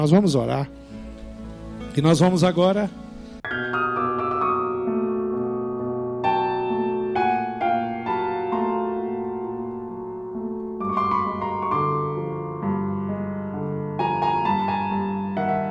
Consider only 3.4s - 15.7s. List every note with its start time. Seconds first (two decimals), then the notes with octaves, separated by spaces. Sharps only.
3.45 G#6
3.51 B2 F6 G6
3.73 D#6 F6
3.96 B2 D6 E6
4.19 D6 E6
4.31 E6
4.41 F#3 C#6 D#6
4.87 A3
5.33 B2
5.79 B2
6.24 F#3 G5 A5
6.70 A3
7.15 A#2 F#5 G#5
7.61 A#2 F5 G5
8.06 F#3 A5 B5
8.52 A3 A#5 C6
8.98 A#2
9.43 A#2
9.89 F#3
10.35 A3
10.80 G2 D6
10.89 C#6
10.97 C6 D6
11.11 B5 C#6
11.26 G#3
11.41 A#5 C6
11.62 C#6
11.71 D3 C6 D6
12.17 F3
12.62 G2
13.09 G#3
13.54 D3
13.99 F3 G#5 A#5
14.22 G#5 A#5
14.45 G2 A5 B5
14.68 G#5 A#5
14.91 G2
15.36 D#3 E5 F#5
15.49 E5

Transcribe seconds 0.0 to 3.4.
Nós vamos orar. E nós vamos agora,